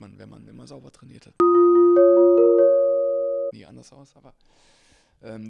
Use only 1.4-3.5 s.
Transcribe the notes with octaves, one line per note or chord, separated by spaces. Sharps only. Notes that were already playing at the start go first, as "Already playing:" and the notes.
Already playing: F4 D#6
F4
F4
C#5
F4
A#4
C#5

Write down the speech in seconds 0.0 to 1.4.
man, wenn man immer sauber trainiert hat,